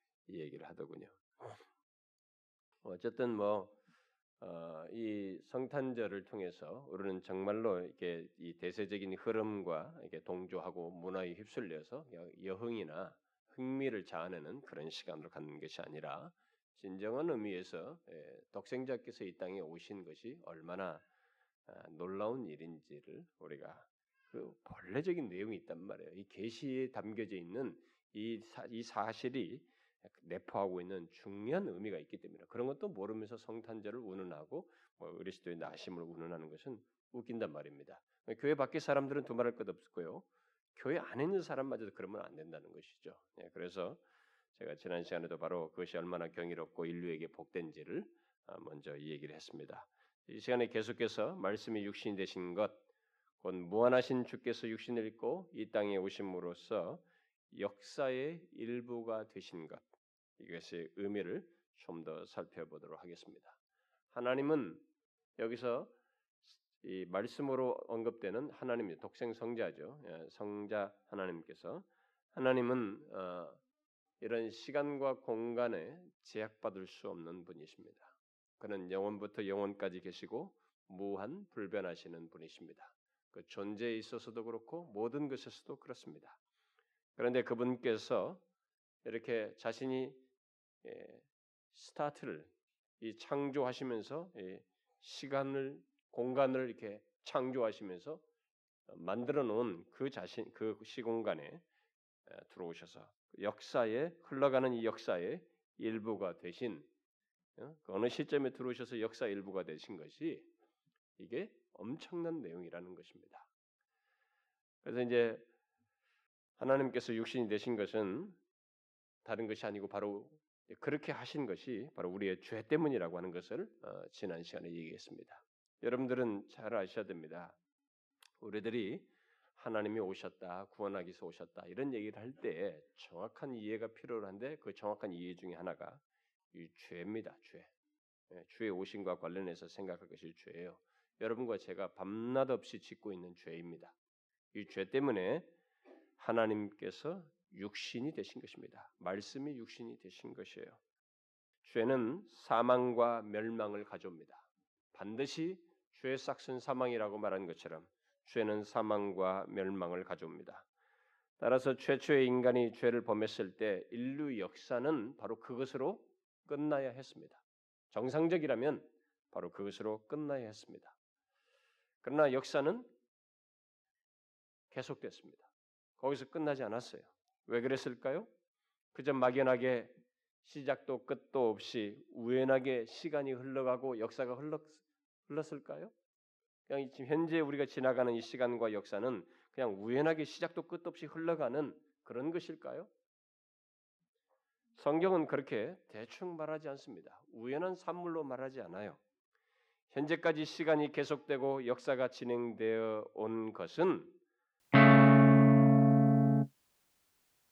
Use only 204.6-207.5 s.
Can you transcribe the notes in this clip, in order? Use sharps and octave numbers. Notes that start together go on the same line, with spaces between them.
C#3 A3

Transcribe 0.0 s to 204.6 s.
이 얘기를 하더군요. 어쨌든 뭐 어, 이 성탄절을 통해서 우리는 정말로 이렇게 이 대세적인 흐름과 이렇게 동조하고 문화에 휩쓸려서 여흥이나 흥미를 자아내는 그런 시간으로 갖는 것이 아니라 진정한 의미에서 예, 독생자께서 이 땅에 오신 것이 얼마나 아, 놀라운 일인지를 우리가 그 본래적인 내용이 있단 말이에요. 이 계시에 담겨져 있는 이, 사, 이 사실이 내포하고 있는 중요한 의미가 있기 때문에 그런 것도 모르면서 성탄절을 운운하고 뭐 그리스도의 나심을 운운하는 것은 웃긴단 말입니다. 교회 밖의 사람들은 두말할 것 없고요. 교회 안에 있는 사람마저도 그러면 안 된다는 것이죠. 예, 그래서 제가 지난 시간에도 바로 그것이 얼마나 경이롭고 인류에게 복된지를 아, 먼저 이 얘기를 했습니다. 이 시간에 계속해서 말씀이 육신이 되신 것, 곧 무한하신 주께서 육신을 입고 이 땅에 오심으로써 역사의 일부가 되신 것, 이것의 의미를 좀 더 살펴보도록 하겠습니다. 하나님은 여기서 이 말씀으로 언급되는 하나님이 독생 성자죠. 예, 성자 하나님께서 하나님은 어, 이런 시간과 공간에 제약받을 수 없는 분이십니다. 그는 영원부터 영원까지 계시고 무한 불변하시는 분이십니다. 그 존재에 있어서도 그렇고 모든 것에서도 그렇습니다. 그런데 그분께서 이렇게 자신이 예, 스타트를 이 창조하시면서 예, 시간을 공간을 이렇게 창조하시면서 만들어 놓은 그 자신 그 시공간에 들어오셔서 역사에 흘러가는 이 역사의 일부가 되신 어, 그 어느 시점에 들어오셔서 역사 일부가 되신 것이 이게 엄청난 내용이라는 것입니다. 그래서 이제 하나님께서 육신이 되신 것은 다른 것이 아니고 바로 그렇게 하신 것이 바로 우리의 죄 때문이라고 하는 것을 어, 지난 시간에 얘기했습니다. 여러분들은 잘 아셔야 됩니다. 우리들이 하나님이 오셨다, 구원하기 위해서 오셨다 이런 얘기를 할 때 정확한 이해가 필요한데 그 정확한 이해 중에 하나가 이 죄입니다. 죄. 예, 주의 오심과 관련해서 생각할 것이 죄예요. 여러분과 제가 밤낮 없이 짓고 있는 죄입니다. 이 죄 때문에 하나님께서 육신이 되신 것입니다. 말씀이 육신이 되신 것이에요. 죄는 사망과 멸망을 가져옵니다. 반드시 죄의 싹슨 사망이라고 말한 것처럼 죄는 사망과 멸망을 가져옵니다. 따라서 최초의 인간이 죄를 범했을 때 인류 역사는 바로 그것으로 끝나야 했습니다. 정상적이라면 바로 그것으로 끝나야 했습니다. 그러나 역사는 계속됐습니다. 거기서 끝나지 않았어요. 왜 그랬을까요? 그저 막연하게 시작도 끝도 없이 우연하게 시간이 흘러가고 역사가 흘렀, 흘렀을까요? 그냥 지금 현재 우리가 지나가는 이 시간과 역사는 그냥 우연하게 시작도 끝도 없이 흘러가는 그런 것일까요? 성경은 그렇게 대충 말하지 않습니다. 우연한 산물로 말하지 않아요. 현재까지 시간이 계속되고 역사가 진행되어 온 것은